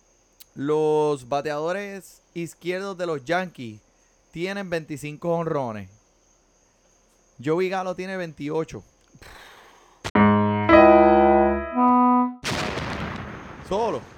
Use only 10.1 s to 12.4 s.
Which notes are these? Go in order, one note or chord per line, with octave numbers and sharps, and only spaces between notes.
G#2
C#2 E4 D#5
B3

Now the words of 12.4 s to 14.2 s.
Solo,